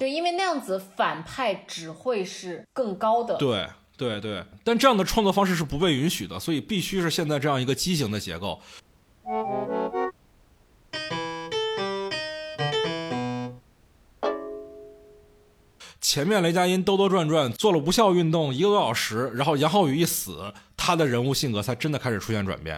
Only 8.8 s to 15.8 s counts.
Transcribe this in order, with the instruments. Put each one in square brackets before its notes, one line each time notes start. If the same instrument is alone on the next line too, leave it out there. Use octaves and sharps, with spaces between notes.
[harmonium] A3 [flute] F#5
[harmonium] C3 G#3 [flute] G5
[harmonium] F#3 A3 C#4 [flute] B4
[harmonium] C4 A#4 F#5 [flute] F#4
[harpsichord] D#4
E3
A4
G3
D#4
D3
A4
E3
B2
[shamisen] C#4 E4 D5 [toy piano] F#4 G#4 E5